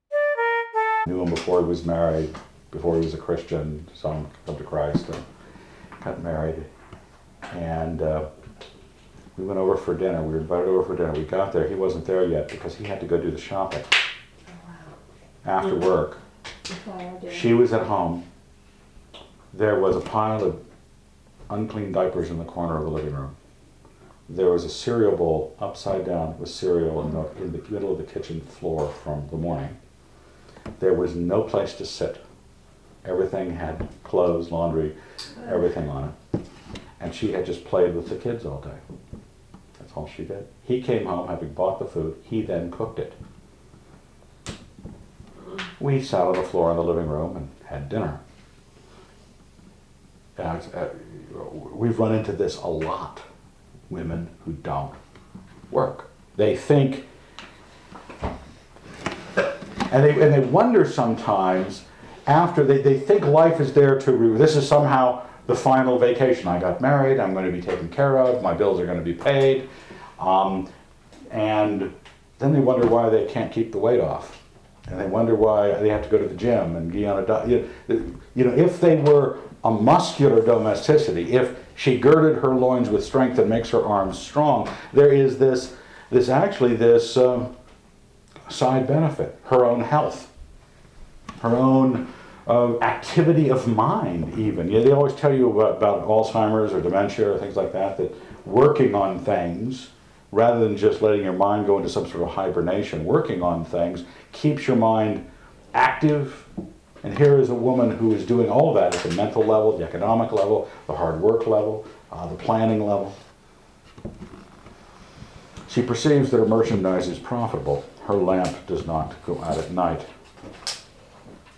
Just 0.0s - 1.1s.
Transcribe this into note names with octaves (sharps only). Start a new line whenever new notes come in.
D5
A#4
A4